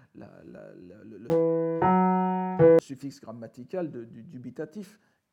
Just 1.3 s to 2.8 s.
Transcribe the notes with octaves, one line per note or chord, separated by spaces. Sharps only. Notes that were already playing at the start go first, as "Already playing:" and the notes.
Already playing: E3
F#3
E3